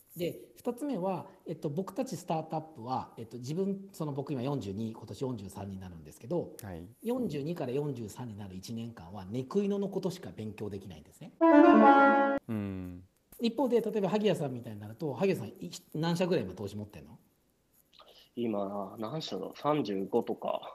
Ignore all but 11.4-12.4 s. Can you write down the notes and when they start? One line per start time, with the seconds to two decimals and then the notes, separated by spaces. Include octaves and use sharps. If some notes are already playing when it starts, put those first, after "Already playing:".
11.41 E4
11.52 D4
11.62 F4
11.72 A3
11.83 C#4